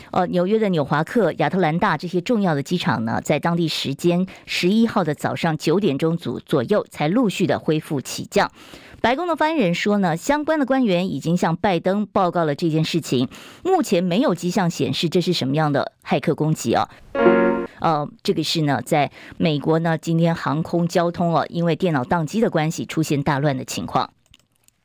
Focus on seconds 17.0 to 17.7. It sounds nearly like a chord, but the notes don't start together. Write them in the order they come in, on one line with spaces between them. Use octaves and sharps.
C#4 A#3 F4 F#3